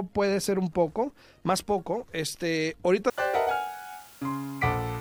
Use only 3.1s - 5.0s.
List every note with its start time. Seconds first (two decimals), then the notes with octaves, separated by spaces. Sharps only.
3.18 G4 C5 D5 F#6
3.34 A#4 B4 D#5 E5 F#5 A5
3.47 F#5 G#5 F6
4.21 C#3 C6
4.61 A#1 A4 F#5 D6 B6 D7